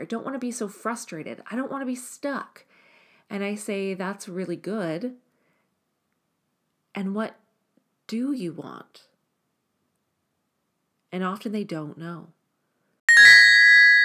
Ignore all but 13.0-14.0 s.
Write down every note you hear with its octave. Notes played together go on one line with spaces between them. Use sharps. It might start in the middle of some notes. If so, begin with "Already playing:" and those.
A#6
G#6
B6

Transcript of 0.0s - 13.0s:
I don't want to be so frustrated. I don't want to be stuck. And I say, that's really good. And what do you want? And often they don't know.